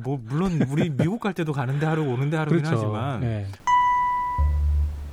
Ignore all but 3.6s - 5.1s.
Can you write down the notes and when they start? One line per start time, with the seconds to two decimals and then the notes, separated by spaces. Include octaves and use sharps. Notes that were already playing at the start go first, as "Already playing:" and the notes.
3.67 B5
4.38 D2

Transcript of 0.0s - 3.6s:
뭐 물론 우리 미국 갈 때도 가는데 하루 오는데 하루긴 그렇죠. 하지만 네.